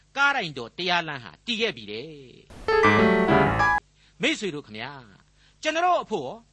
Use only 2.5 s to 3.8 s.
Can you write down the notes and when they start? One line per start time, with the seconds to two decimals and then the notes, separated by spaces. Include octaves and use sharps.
2.68 G#4 A4
2.83 G#2 A4 D6 B6
2.97 F#3 G3 A3
3.27 D2 C#3 G3 E4 F#5
3.46 A1
3.59 G#5 B5 D6 G#6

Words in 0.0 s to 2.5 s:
ကားတိုင်တော်တရားလမ်းဟာတည်ခဲ့ပြီတဲ့